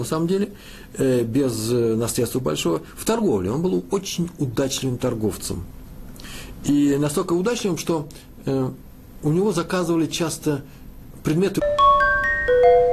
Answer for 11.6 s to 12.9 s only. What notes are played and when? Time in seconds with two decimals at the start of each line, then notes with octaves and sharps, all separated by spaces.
11.62 D5
11.79 C#6
12.00 G6
12.24 A#6
12.48 B4
12.63 F5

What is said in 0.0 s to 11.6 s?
самом деле, э, без э, наследства большого, в торговле. Он был очень удачливым торговцем. И настолько удачливым, что э, у него заказывали часто предметы